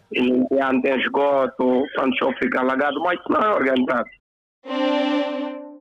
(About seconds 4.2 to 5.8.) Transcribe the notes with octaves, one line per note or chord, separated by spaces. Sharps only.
C4 D4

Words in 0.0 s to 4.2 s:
E tem esgoto, quando o chão fica alagado, mas não é organizado.